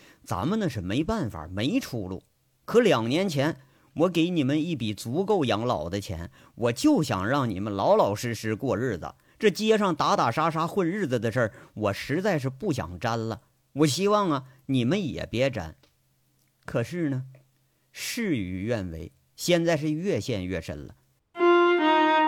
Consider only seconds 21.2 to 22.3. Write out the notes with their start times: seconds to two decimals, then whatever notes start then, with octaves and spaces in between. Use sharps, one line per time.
21.37 F4
21.82 D#4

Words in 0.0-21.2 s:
咱们那是没办法，没出路。可两年前。我给你们一笔足够养老的钱，我就想让你们老老实实过日子。这街上打打杀杀混日子的事儿，我实在是不想沾了。我希望啊，你们也别沾。可是呢，事与愿违，现在是越陷越深了。